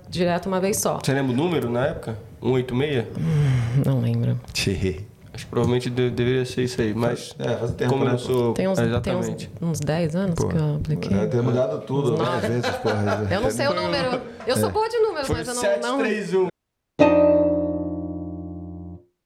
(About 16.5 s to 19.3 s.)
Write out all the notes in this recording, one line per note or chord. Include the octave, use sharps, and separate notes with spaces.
F2 D4 D#4 D#5 A5